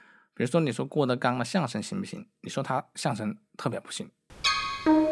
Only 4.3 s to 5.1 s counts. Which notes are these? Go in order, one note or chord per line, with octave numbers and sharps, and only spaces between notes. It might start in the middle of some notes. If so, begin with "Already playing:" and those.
C#6 D#6 G6 G#6 C7 C#7
D#4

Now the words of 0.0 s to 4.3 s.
比如说，你说郭德纲的相声行不行？你说他相声特别不行，